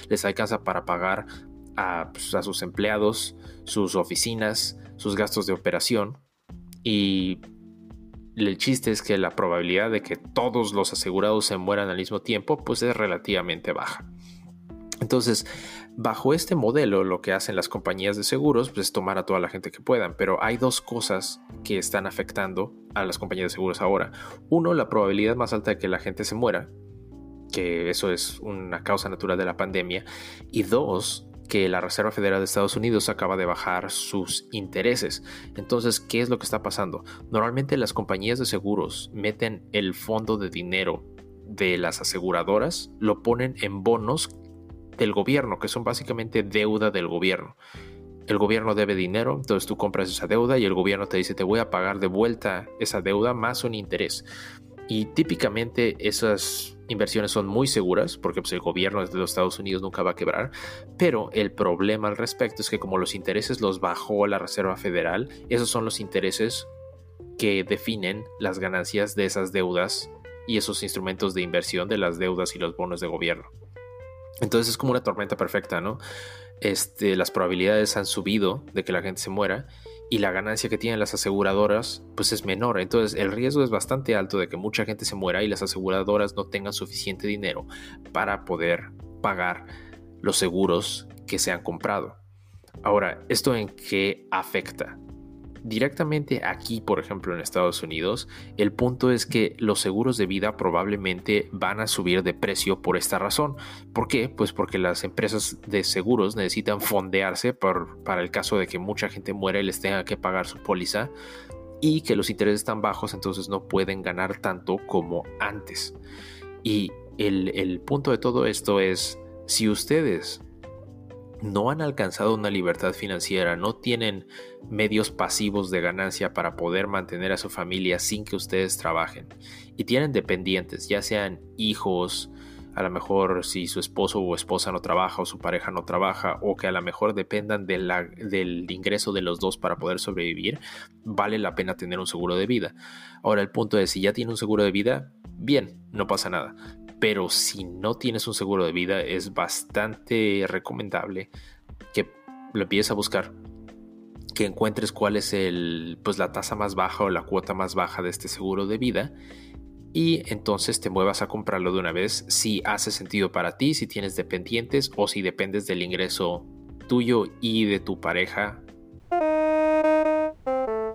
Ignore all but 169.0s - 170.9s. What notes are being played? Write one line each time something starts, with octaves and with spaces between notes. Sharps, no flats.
F4
D#4
D#4
D#4
C4
A3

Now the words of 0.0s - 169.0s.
les alcanza para pagar pues, a sus empleados, sus oficinas, sus gastos de operación y el chiste es que la probabilidad de que todos los asegurados se mueran al mismo tiempo pues es relativamente baja. Entonces, bajo este modelo, lo que hacen las compañías de seguros pues, es tomar a toda la gente que puedan, pero hay dos cosas que están afectando a las compañías de seguros ahora. Uno, la probabilidad más alta de que la gente se muera, que eso es una causa natural de la pandemia. Y dos, que la Reserva Federal de Estados Unidos acaba de bajar sus intereses. Entonces, ¿qué es lo que está pasando? Normalmente las compañías de seguros meten el fondo de dinero de las aseguradoras, lo ponen en bonos del gobierno, que son básicamente deuda del gobierno. el gobierno debe dinero, entonces tú compras esa deuda y el gobierno te dice te voy a pagar de vuelta esa deuda más un interés. Y típicamente esas inversiones son muy seguras porque pues, el gobierno de los Estados Unidos nunca va a quebrar, pero el problema al respecto es que como los intereses los bajó la Reserva Federal, esos son los intereses que definen las ganancias de esas deudas y esos instrumentos de inversión de las deudas y los bonos de gobierno. Entonces es como una tormenta perfecta, ¿no? Este, las probabilidades han subido de que la gente se muera y la ganancia que tienen las aseguradoras pues es menor. Entonces el riesgo es bastante alto de que mucha gente se muera y las aseguradoras no tengan suficiente dinero para poder pagar los seguros que se han comprado. Ahora, ¿esto en qué afecta? Directamente aquí, por ejemplo, en Estados Unidos, el punto es que los seguros de vida probablemente van a subir de precio por esta razón. ¿Por qué? Pues porque las empresas de seguros necesitan fondearse para el caso de que mucha gente muera y les tenga que pagar su póliza y que los intereses están bajos, entonces no pueden ganar tanto como antes. Y el, el punto de todo esto es, si ustedes no han alcanzado una libertad financiera, no tienen medios pasivos de ganancia para poder mantener a su familia sin que ustedes trabajen y tienen dependientes, ya sean hijos, a lo mejor si su esposo o esposa no trabaja o su pareja no trabaja o que a lo mejor dependan del ingreso de los dos para poder sobrevivir, vale la pena tener un seguro de vida. Ahora el punto es, si ya tiene un seguro de vida, bien, no pasa nada. Pero si no tienes un seguro de vida, es bastante recomendable que lo empieces a buscar, que encuentres cuál es el, pues la tasa más baja o la cuota más baja de este seguro de vida y entonces te muevas a comprarlo de una vez si hace sentido para ti, si tienes dependientes o si dependes del ingreso tuyo y de tu pareja